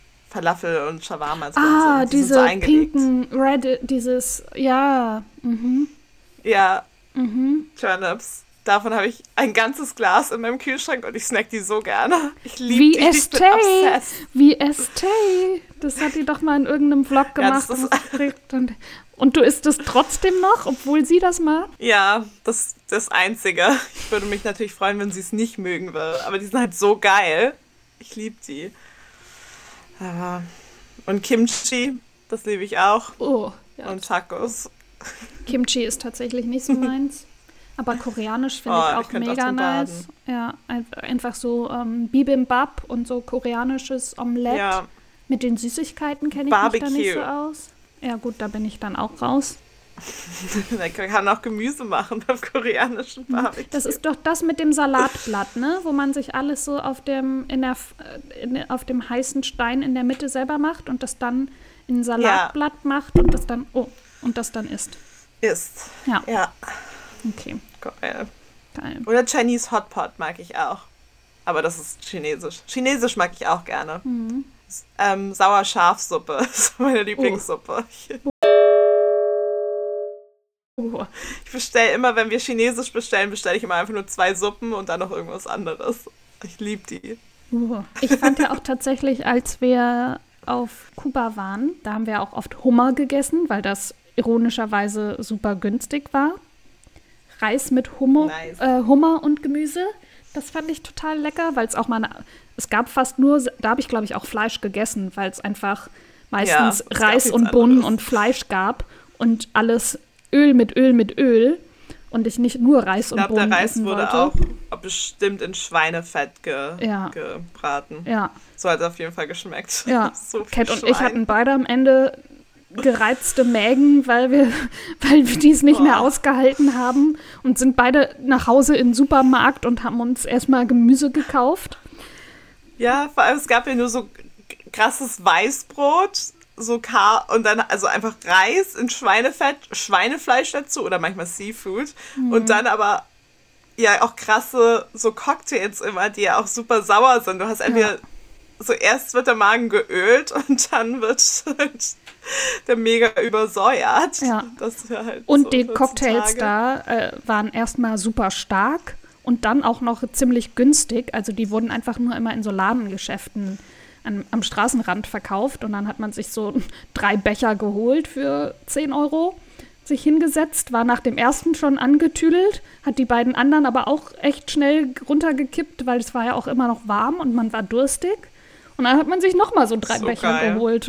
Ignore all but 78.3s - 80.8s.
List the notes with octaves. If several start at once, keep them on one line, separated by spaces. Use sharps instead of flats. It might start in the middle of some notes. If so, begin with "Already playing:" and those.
G#4 D5 E5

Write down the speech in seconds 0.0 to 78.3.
Falafel und Shawarma sind. Ah, die diese so pinken Red, dieses, ja. Mhm. Ja. Mhm. Turnips. Davon habe ich ein ganzes Glas in meinem Kühlschrank und ich snack die so gerne. Ich liebe die. ST. Wie ST. Das hat die doch mal in irgendeinem Vlog gemacht. Ja, und, und, du isst es trotzdem noch, obwohl sie das macht? Ja, das ist das Einzige. Ich würde mich natürlich freuen, wenn sie es nicht mögen würde. Aber die sind halt so geil. Ich liebe die. Und Kimchi, das liebe ich auch. Oh, ja. Und Tacos. Kimchi ist tatsächlich nicht so meins. Aber koreanisch finde oh, ich auch mega auch nice. Ja, einfach so ähm, Bibimbap und so koreanisches Omelette. Ja. Mit den Süßigkeiten kenne ich Barbecue. mich da nicht so aus. Ja, gut, da bin ich dann auch raus. Man kann auch Gemüse machen beim koreanischen mhm. Barbecue. Das ist doch das mit dem Salatblatt, ne? Wo man sich alles so auf dem, in der, äh, in, auf dem heißen Stein in der Mitte selber macht und das dann in ein Salatblatt ja. macht und das dann, oh, und das dann isst. Isst. Ja. Ja. Okay. Geil. Geil. Oder Chinese Hotpot mag ich auch. Aber das ist chinesisch. Chinesisch mag ich auch gerne. Mhm. Ähm, Sauerschafsuppe ist meine Lieblingssuppe. Uh.